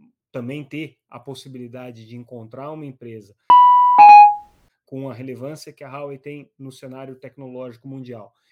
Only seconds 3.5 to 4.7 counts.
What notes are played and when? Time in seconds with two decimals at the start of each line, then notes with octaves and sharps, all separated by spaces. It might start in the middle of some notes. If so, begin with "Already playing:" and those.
Already playing: B5
3.98 G#5
4.09 G#5